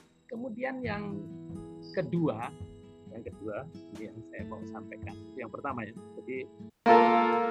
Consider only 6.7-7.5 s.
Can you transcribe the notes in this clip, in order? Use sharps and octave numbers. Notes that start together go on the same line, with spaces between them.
A#3 F4 A4 A#4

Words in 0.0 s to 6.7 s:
Kemudian yang kedua, yang kedua ini yang saya mau sampaikan. Yang pertama ya, jadi